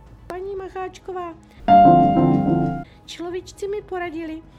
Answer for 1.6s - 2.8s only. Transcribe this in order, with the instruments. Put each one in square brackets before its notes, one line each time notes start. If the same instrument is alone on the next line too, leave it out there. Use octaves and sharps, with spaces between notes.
[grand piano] G2 F5
D3 F3 C4 E4
G2
D3 F3 C4 E4
G2
D3 F3 C4 E4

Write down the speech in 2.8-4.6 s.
človíčci mi poradili,